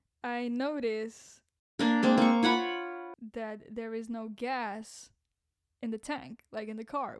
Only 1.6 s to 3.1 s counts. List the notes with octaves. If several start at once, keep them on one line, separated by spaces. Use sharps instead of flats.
A#3 D4 A#4
G#3 A#3 C4
A#3 C#6
F4 C#5 F#5 B5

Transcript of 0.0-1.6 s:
I notice